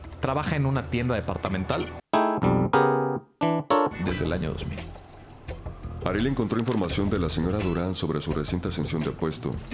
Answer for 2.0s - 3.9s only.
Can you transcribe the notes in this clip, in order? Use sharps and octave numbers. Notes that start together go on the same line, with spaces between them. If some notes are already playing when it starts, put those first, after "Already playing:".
A3 D#4 E4 G#4 G5
B1 F2 G3
C#3 B3 G4 G#4 A#4
E3 D4
D4 F4 A4 A#4 C#5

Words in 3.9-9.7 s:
desde el año 2000. Ariel encontró información de la señora Durán sobre su reciente ascensión de puesto